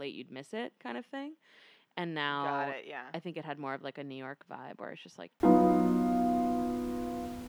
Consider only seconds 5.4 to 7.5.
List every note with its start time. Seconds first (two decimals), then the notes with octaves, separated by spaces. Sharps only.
5.43 F#3 B3 D#4 F4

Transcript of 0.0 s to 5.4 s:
late, you'd miss it kind of thing. And now it, yeah. I think it had more of like a New York vibe where it's just like